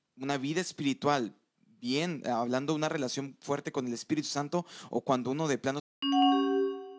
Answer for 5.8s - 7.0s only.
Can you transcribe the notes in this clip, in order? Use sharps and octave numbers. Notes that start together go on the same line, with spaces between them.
C#4
F#5
C#4
G4